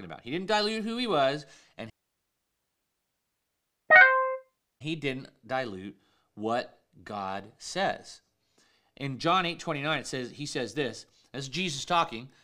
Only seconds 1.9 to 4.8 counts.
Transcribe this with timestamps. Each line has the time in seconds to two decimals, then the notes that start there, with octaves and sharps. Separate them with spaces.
3.90 D#5
3.96 F#5
4.01 C5